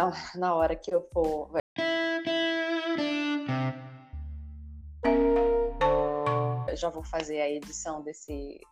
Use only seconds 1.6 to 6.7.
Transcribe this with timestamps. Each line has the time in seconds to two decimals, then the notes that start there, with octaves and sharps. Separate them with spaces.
1.78 E4
2.27 E4
2.98 D4
3.49 C3
4.13 D2
5.04 D1 B3 C#4 A#4 E5
5.36 F5
5.81 D3 C5 A5 C#6
6.26 B2 C#6